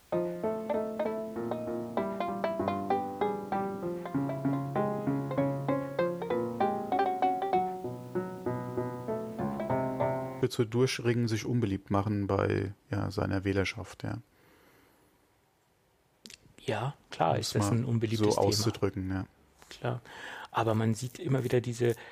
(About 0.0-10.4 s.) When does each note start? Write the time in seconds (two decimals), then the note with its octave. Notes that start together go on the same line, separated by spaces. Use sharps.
0.12 F3 D#4
0.43 A3
0.69 D4
0.74 A3 D#4
0.99 D#4
1.05 A3 E4
1.36 A#2
1.51 D#4
1.67 A#2
1.97 G3 E4
2.20 F4
2.28 G3
2.44 E4
2.59 G2
2.68 F4
2.90 B3 G4
3.21 G3 G#4
3.52 G3 G4
3.83 F3
4.05 F4
4.14 C#3
4.29 E4
4.45 C#3
4.53 F4
4.75 G#3 G4
5.07 C#3
5.31 C5
5.37 C#3 C#5
5.68 C#4 C5
5.99 F3 C5
6.22 A#4
6.30 A#2 B4
6.60 G#3 G4
6.92 C#4 F#4
6.99 G4
7.06 F#4
7.22 C#4 F#4
7.42 G4
7.53 F#3 F#4
7.84 B2
8.15 F#3
8.46 B2
8.77 B2
9.08 A3
9.39 C#2 F4
9.60 E4
9.70 C3 D#4
10.00 C3 D4